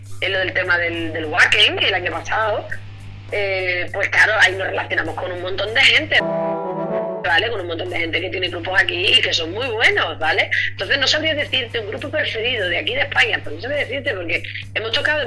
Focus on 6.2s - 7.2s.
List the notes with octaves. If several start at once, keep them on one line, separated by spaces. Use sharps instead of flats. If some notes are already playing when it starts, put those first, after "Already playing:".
Already playing: E3 G3
F#3
E3 G3
F#3 A3